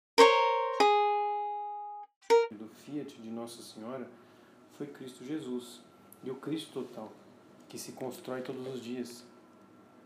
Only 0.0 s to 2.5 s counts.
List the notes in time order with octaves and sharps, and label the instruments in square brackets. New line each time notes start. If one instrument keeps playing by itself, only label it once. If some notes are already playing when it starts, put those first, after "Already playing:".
[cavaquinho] A#4 C5 C#5 A#5
G#4
A#4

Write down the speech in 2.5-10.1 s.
e do fiat de Nossa Senhora foi Cristo Jesus e o Cristo total, que se constrói todos os dias.